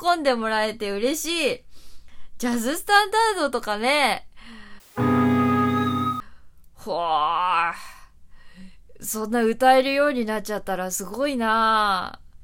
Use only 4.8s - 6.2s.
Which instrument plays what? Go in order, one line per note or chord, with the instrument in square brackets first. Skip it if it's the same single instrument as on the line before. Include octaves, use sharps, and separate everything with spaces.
[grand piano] G2 C3 [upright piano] B3 [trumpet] G#4 [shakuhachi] D#6